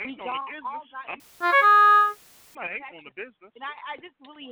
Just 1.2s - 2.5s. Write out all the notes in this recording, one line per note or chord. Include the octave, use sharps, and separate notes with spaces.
F4
C#5
G#4